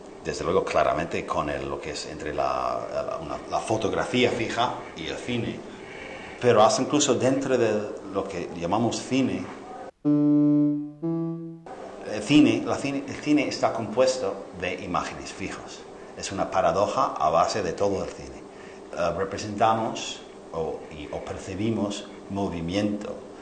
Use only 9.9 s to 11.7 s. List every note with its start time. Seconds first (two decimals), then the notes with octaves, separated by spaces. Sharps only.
10.05 D3
11.03 E3